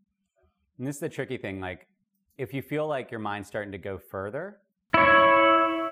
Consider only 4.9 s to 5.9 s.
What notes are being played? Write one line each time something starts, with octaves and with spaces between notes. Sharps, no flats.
E4 C#5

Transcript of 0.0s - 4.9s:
And this is the tricky thing. Like, if you feel like your mind's starting to go further